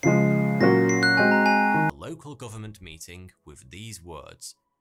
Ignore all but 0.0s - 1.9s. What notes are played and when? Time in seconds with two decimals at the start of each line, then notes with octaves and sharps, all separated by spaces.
0.03 C#3 F3 G#3 C7
0.60 A#2 F#3 A#3 C#4 F#4 A#6
0.89 C7
1.03 F#6
1.17 G#3 C4 F#4 G#5
1.31 A#5
1.46 G#5
1.74 D#3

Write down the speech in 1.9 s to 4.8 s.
local government meeting with these words.